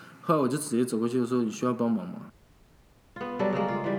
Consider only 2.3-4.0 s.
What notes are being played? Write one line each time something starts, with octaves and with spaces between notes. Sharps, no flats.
B3 F4
F#3 G3 D4 A4
C#3 G3 G#3 A#3
F4
E3 G3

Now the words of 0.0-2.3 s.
后来我就直接走过去就说你需要帮忙吗？